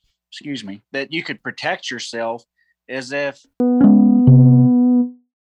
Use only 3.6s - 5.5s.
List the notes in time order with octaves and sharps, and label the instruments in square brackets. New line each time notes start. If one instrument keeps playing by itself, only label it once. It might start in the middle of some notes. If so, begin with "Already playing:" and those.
Already playing: [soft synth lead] B3
[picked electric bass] G#3 C#4
C3